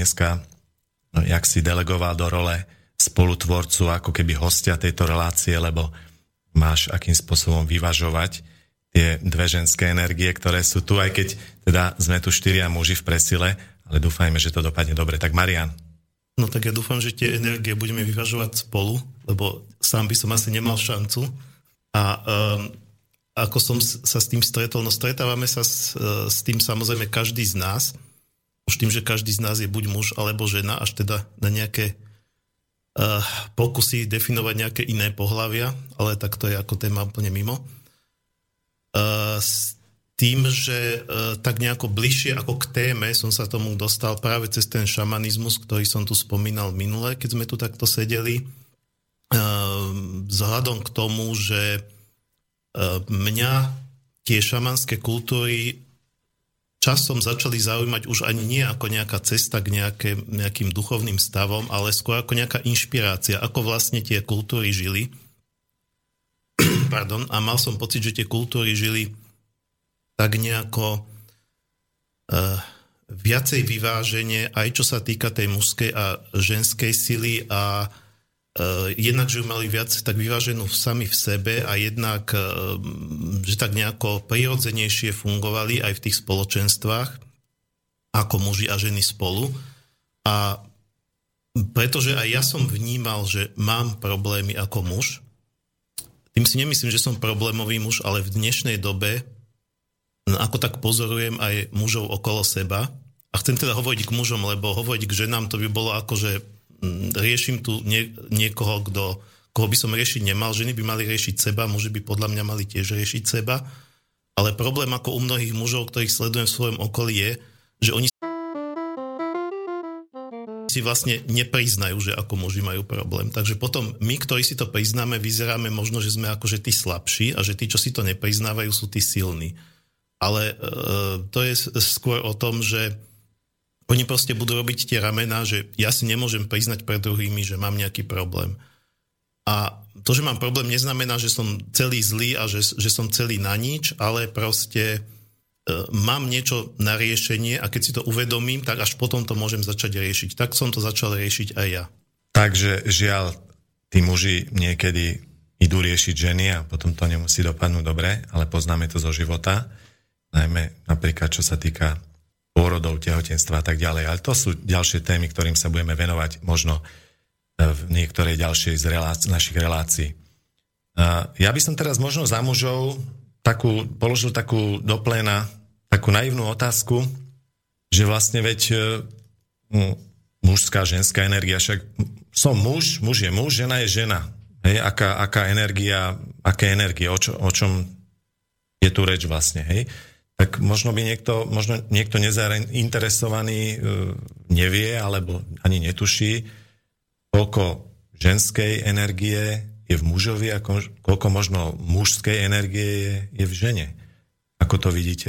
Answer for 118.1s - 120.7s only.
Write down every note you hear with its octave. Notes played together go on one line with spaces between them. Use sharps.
E4
D4
E4
C4
E4
F4
G4
F4
E4
C4
A#3
A3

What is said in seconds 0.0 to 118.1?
dneska, no, jak si delegoval do role spolutvorcu, ako keby hostia tejto relácie, lebo máš akým spôsobom vyvažovať tie dve ženské energie, ktoré sú tu, aj keď teda sme tu štyria muži v presile, ale dúfajme, že to dopadne dobre. Tak Marian. No tak ja dúfam, že tie energie budeme vyvažovať spolu, lebo sám by som asi nemal šancu. A um, ako som sa s tým stretol, no stretávame sa s, e, s tým samozrejme každý z nás, už tým, že každý z nás je buď muž alebo žena, až teda na nejaké uh, pokusy definovať nejaké iné pohľavia, ale tak to je ako téma úplne mimo. Uh, s tým, že uh, tak nejako bližšie ako k téme som sa tomu dostal práve cez ten šamanizmus, ktorý som tu spomínal minule, keď sme tu takto sedeli. Uh, vzhľadom k tomu, že mňa tie šamanské kultúry časom začali zaujímať už ani nie ako nejaká cesta k nejaké, nejakým duchovným stavom, ale skôr ako nejaká inšpirácia, ako vlastne tie kultúry žili. Pardon, a mal som pocit, že tie kultúry žili tak nejako uh, viacej vyváženie, aj čo sa týka tej mužskej a ženskej sily a Uh, jednak, že ju mali viac tak vyváženú sami v sebe a jednak, uh, že tak nejako prirodzenejšie fungovali aj v tých spoločenstvách ako muži a ženy spolu. A pretože aj ja som vnímal, že mám problémy ako muž, tým si nemyslím, že som problémový muž, ale v dnešnej dobe, ako tak pozorujem aj mužov okolo seba, a chcem teda hovoriť k mužom, lebo hovoriť k ženám to by bolo ako, že Mm, riešim tu nie, niekoho, kto, koho by som riešiť nemal. Ženy by mali riešiť seba, muži by podľa mňa mali tiež riešiť seba. Ale problém ako u mnohých mužov, ktorých sledujem v svojom okolí je, že oni